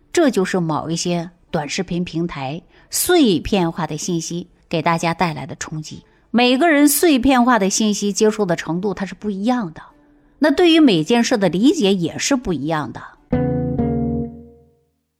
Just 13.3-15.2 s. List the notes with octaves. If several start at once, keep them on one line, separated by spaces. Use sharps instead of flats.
E2 C#3 B3
D#2 C#3 A#3